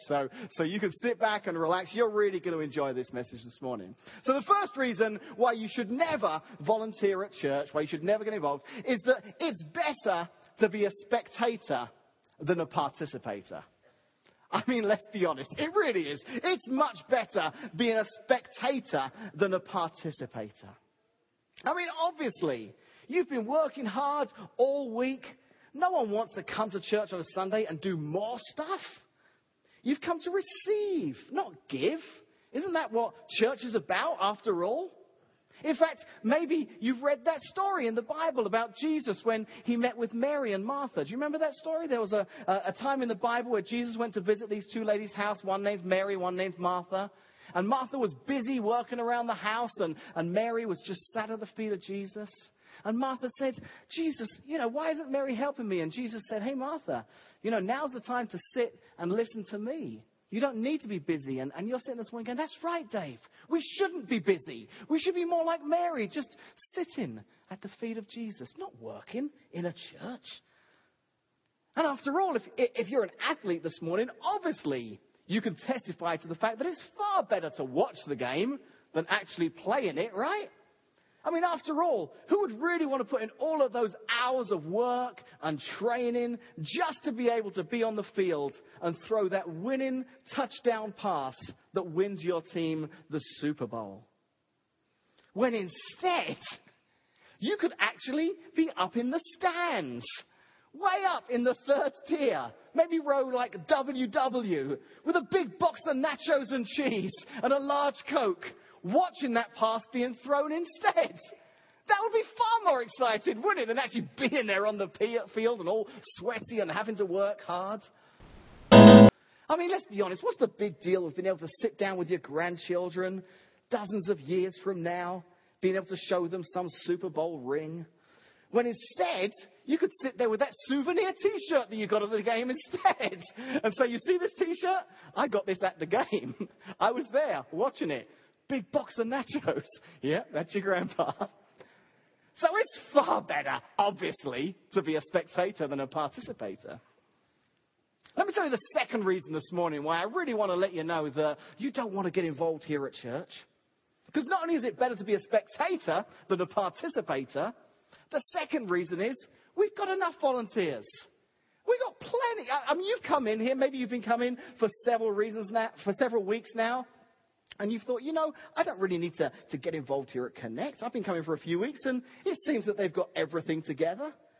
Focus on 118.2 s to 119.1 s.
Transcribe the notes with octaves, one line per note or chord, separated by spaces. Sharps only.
A2 G#3 B3 D#4
B3 D#4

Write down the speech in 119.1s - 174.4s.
I mean, let's be honest. What's the big deal of being able to sit down with your grandchildren dozens of years from now, being able to show them some Super Bowl ring? When instead, you could sit there with that souvenir t-shirt that you got at the game instead. And say, you see this t-shirt? I got this at the game. I was there watching it. Big box of nachos. Yeah, that's your grandpa. So it's far better, obviously, to be a spectator than a participator. Let me tell you the second reason this morning why I really want to let you know that you don't want to get involved here at church. Because not only is it better to be a spectator than a participator, the second reason is we've got enough volunteers. We've got plenty. I mean, you've come in here, maybe you've been coming for several reasons now, for several weeks now. And you've thought, you know, I don't really need to, to get involved here at Connect. I've been coming for a few weeks and it seems that they've got everything together.